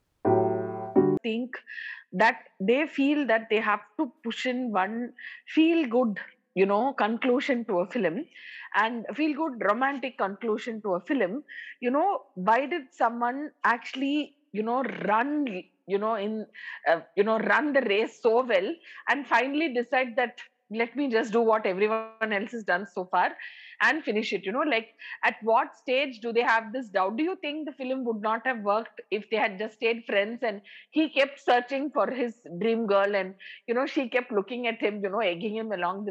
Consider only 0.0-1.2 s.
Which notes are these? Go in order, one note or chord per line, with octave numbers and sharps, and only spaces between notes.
A2 F#3 G4
D3 G3 F#4